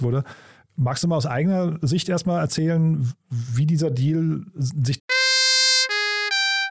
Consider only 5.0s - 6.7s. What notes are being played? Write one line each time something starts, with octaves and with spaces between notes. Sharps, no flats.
C5
G#4
G5